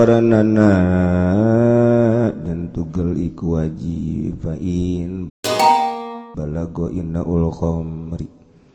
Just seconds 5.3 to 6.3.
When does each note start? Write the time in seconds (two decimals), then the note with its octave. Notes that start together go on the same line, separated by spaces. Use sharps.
5.44 F#2 G#3 B3
5.59 A#3 G5 A#5